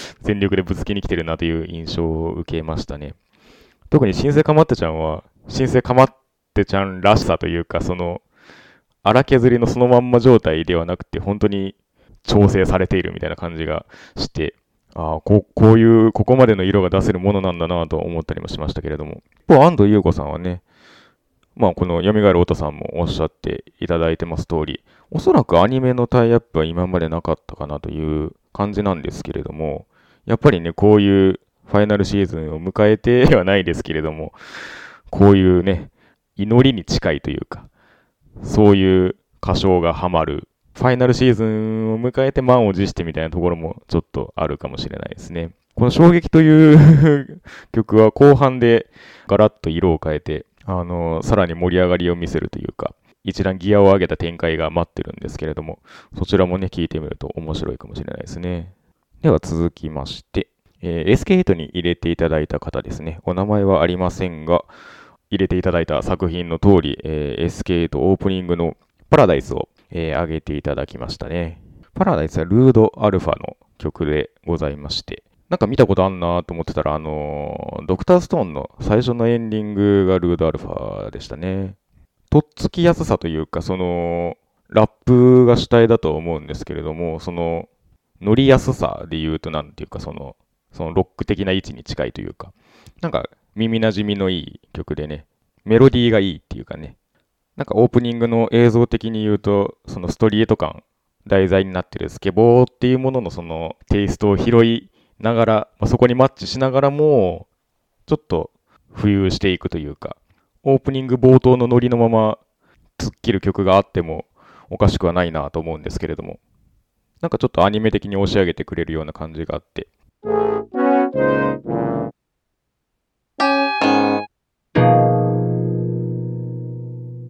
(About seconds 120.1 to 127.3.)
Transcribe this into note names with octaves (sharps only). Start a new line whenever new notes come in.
A1 A3 G#4
B3 C#4 F#4
C#2 A#2 G#3 D#4 C5
C#2 A#2 D3 E3
C#4 G4 G#5
G#2 D#3 B3 C#4
B2 F3 A#3 D#4 G#4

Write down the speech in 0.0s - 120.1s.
全力でぶつけに来てるなという印象を受けましたね。特に新生かまってちゃんは、新生かまってちゃんらしさというか、その、荒削りのそのまんま状態ではなくて、本当に調整されているみたいな感じがして、ああ、こういう、ここまでの色が出せるものなんだなと思ったりもしましたけれども。一方、安藤優子さんはね、まあ、この蘇る音さんもおっしゃっていただいてます通り、おそらくアニメのタイアップは今までなかったかなという感じなんですけれども、やっぱりね、こういうファイナルシーズンを迎えてはないですけれども、こういうね、祈りに近いというか、そういう歌唱がハマるファイナルシーズンを迎えて満を持してみたいなところもちょっとあるかもしれないですね。この衝撃という曲は後半でガラッと色を変えて、あの、さらに盛り上がりを見せるというか、一段ギアを上げた展開が待ってるんですけれども、そちらもね、聞いてみると面白いかもしれないですね。では続きまして、えー、SK8 に入れていただいた方ですね。お名前はありませんが、入れていただいた作品の通り、えー、SK8 オープニングの パラダイスをえー、上げていただきましたね。パラダイスはルードアルファの曲でございまして、なんか見たことあんなと思ってたら、あのー、ドクターストーンの最初のエンディングがルードアルファでしたね。とっつきやすさというか、その、ラップが主体だと思うんですけれども、その、乗りやすさで言うと、なんていうか、その、そのロック的な位置に近いというか、なんか耳馴染みのいい曲でね、メロディーがいいっていうかね、なんかオープニングの映像的に言うと、そのストリート感、題材になってるスケボーっていうもののそのテイストを拾いながら、まあ、そこにマッチしながらも、ちょっと浮遊していくというか、オープニング冒頭のノリのまま突っ切る曲があってもおかしくはないなと思うんですけれども、なんかちょっとアニメ的に押し上げてくれるような感じがあって、